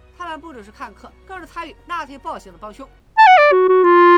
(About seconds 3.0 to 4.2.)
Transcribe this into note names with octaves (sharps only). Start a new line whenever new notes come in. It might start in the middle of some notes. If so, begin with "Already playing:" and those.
A5
F#5
D5
F#4
F#4
F4